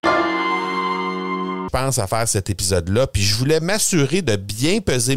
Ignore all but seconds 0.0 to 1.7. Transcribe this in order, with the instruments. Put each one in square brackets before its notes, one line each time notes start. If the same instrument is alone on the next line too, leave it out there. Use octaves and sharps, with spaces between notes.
[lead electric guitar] F#2 G#5 [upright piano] E4 [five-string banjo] F4 D5 F5 [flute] C6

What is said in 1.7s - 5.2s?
pense à faire cet épisode-là, puis je voulais m'assurer de bien peser